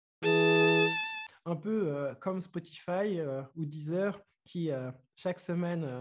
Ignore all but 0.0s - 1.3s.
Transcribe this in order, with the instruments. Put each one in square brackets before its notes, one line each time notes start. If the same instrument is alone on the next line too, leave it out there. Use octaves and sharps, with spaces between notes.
[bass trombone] E3 [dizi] G#4 [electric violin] A5